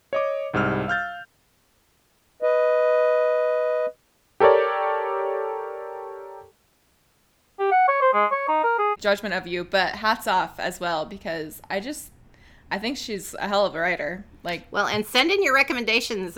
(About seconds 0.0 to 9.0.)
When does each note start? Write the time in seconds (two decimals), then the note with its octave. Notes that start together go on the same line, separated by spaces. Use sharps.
0.13 C#5 D#5 D6
0.54 C2 G#2 G3 E6 F6
0.88 F5 F6 G6 A6
2.42 B4 D#5
4.40 G4 A4 A#4 C#5 D5
7.59 G4
7.72 F#5
7.88 C#5
8.01 C5
8.13 G#3
8.31 C#5
8.48 D#4
8.64 A#4
8.79 G#4